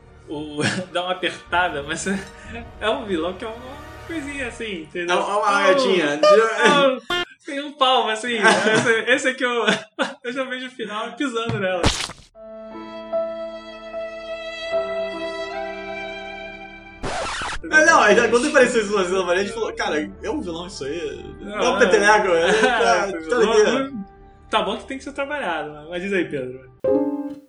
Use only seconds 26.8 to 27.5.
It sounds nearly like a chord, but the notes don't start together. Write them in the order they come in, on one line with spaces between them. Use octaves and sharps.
C5 G#4 C#4 D4